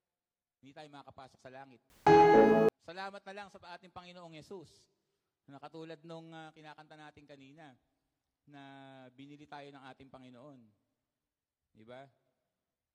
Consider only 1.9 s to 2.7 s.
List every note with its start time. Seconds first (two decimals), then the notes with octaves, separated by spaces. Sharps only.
2.07 E3 G#4
2.33 A3 C#4 E4 A4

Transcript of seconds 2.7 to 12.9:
Salamat na lang sa ating Panginoong Yesus. Na katulad nung uh, kinakanta natin kanina, na binili tayo ng ating Panginoon. Di ba?